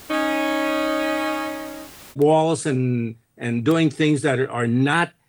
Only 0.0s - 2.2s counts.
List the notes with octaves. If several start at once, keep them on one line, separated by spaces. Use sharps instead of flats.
C#4 D#4